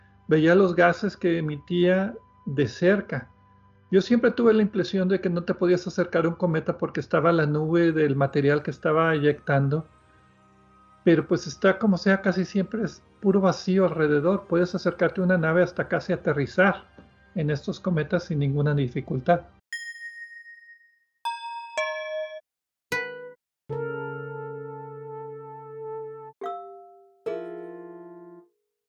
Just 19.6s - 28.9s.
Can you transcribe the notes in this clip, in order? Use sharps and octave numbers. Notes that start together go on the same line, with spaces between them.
A#6
A#5
D#5
B4
C#3 A4 A#4
G4 F5 E6
F3 E4 G#4 A#4 E5